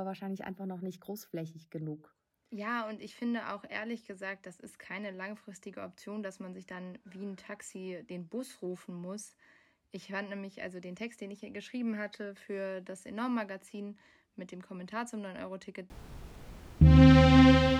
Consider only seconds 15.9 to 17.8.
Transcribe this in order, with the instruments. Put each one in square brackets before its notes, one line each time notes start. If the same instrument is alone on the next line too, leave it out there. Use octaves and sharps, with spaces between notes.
[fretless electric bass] D#2 [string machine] C4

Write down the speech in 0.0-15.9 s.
wahrscheinlich einfach noch nicht großflächig genug. Ja, und ich finde auch ehrlich gesagt, das ist keine langfristige Option, dass man sich dann wie ein Taxi den Bus rufen muss. Ich fand nämlich also den Text, den ich geschrieben hatte für das Enorm-Magazin mit dem Kommentar zum 9-Euro-Ticket,